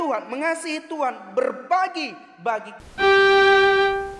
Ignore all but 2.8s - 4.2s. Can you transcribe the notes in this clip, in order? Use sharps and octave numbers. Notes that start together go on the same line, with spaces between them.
G4 G5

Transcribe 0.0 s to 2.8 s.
Tuhan, mengasihi Tuhan, berbagi bagi